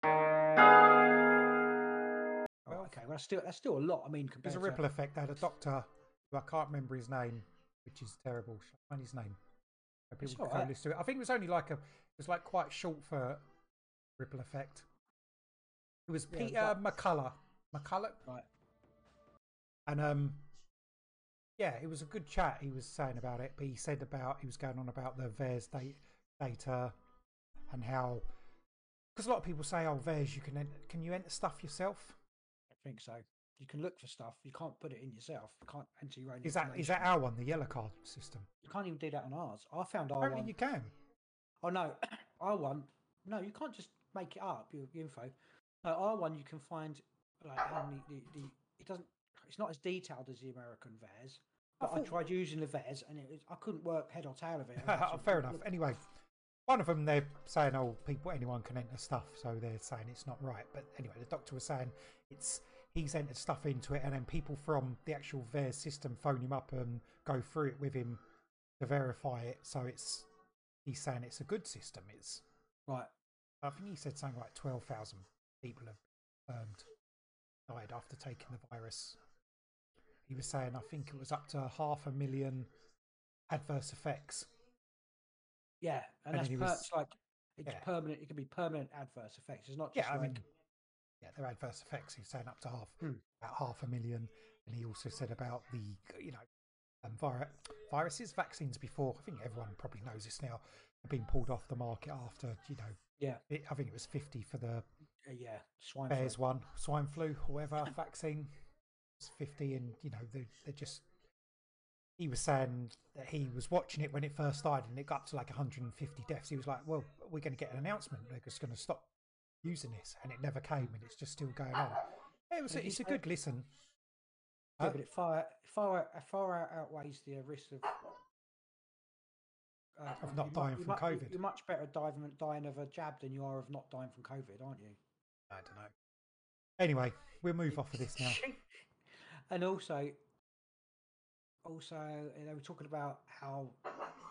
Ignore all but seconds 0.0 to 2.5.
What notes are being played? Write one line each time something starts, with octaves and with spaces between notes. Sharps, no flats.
D#3
B3 G#4 F5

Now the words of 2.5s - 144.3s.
Oh, Well, okay, well, that's still that's still a lot. I mean, There's a to ripple effect. They had a doctor who I can't remember his name, which is terrible. I find his name? So People can go alright. listen to it. I think it was only like a. It was like quite short for ripple effect. It was Yeah, Peter like- McCullough. McCullough, right. and um, yeah, it was a good chat. He was saying about it, but he said about he was going on about the VAERS data, data and how because a lot of people say, "Oh, VAERS, you can enter, can you enter stuff yourself?" I think so. You can look for stuff. You can't put it in yourself. You can't enter your own. Is that is that our one, the yellow card system? You can't even do that on ours. I found our Apparently, one. you can. Oh no, our one. No, you can't just make it up. Your, your info. Our one you can find like how many. The, the it doesn't. It's not as detailed as the American VAERS. I But I, thought- tried using the VAERS and it was, I couldn't work head or tail of it. Fair enough. Anyway, one of them they're saying, "Oh, people, anyone can enter stuff," so they're saying it's not right. But anyway, the doctor was saying it's he's entered stuff into it, and then people from the actual VAERS system phone him up and go through it with him to verify it. So it's he's saying it's a good system. It's Right. I think he said something like twelve thousand people have confirmed died after taking the virus. He was saying I think it was up to half a million adverse effects. Yeah, and, And that's per, was- like it's Yeah. permanent. It can be permanent adverse effects. It's not just Yeah, I mean, yeah, they're adverse effects. He's saying up to half, Hmm. about half a million, and he also said about the, you know, um, vir- viruses, vaccines before. I think everyone probably knows this now. Have been pulled off the market after, you know, yeah, it, I think it was fifty for the uh, yeah, swine bears flu. one, swine flu, or whatever vaccine. It's fifty, and you know they they're just. He was saying that he was watching it when it first started, and it got up to like 150 deaths. He was like, "Well, we're going to get an announcement. They're just going to stop using this," and it never came, and it's just still going on. It was. It's a good listen. Yeah, but it far far far out- outweighs the risk of. Uh, Of not dying from mu- COVID. You're much better dying, dying of a jab than you are of not dying from COVID, aren't you? I don't know. Anyway, we'll move off of this now. and also, also they were talking about how